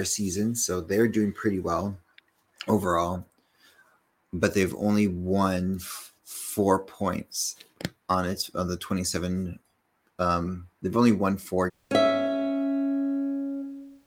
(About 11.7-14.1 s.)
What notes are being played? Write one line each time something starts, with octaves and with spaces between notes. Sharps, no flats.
C#4 E5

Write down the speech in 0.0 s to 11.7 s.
season. So they're doing pretty well overall. But they've only won f- four points on it on the 27 um, they've only won four